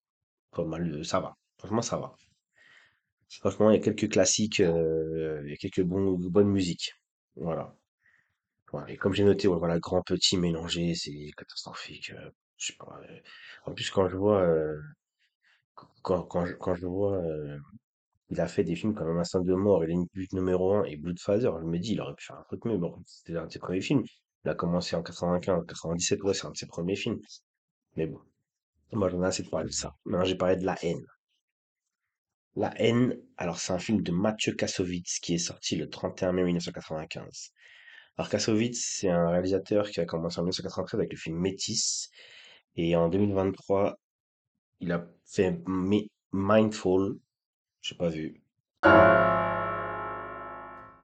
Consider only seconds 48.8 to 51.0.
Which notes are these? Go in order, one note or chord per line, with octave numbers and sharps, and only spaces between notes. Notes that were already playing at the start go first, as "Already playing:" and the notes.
G#1 F3 E4 C#5 F6 F#6